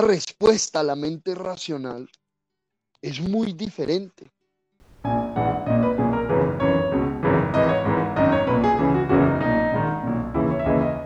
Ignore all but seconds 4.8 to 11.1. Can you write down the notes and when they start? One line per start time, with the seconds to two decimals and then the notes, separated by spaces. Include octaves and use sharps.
5.04 A#1 A#2 G#5
5.36 A#1 G#2 E3 F#5
5.66 A#1 D#5
5.70 A#2
5.83 B4
5.98 B1 A#2 G#4
6.13 A#4
6.29 G#1 F#2 C#3 E3 B4
6.60 G#1 F#2 E3 C#5
6.92 C#2 B2
7.23 G#1 F#2 C#3 E3
7.54 G#1 G#2 E3 D#5
7.69 C#5
7.85 G#1 G#2 E3
8.16 G#1 F#2 D#3 D#5
8.32 C#5
8.47 B1 B4
8.51 A#2
8.64 G#4
8.79 C#2 C#3 E3 G#4
8.94 F#4
9.09 F#1 E2 C#3 E3 F#4
9.26 D#4
9.41 B1 A#2 D#4
9.72 A#1 G#2 D#3
10.03 B1 A#2
10.34 D#2 C#3 E3 E4
10.50 C#5
10.59 E5
10.66 D#2 C#3 E3 D#5
10.81 D#5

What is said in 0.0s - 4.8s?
respuesta a la mente racional, es muy diferente.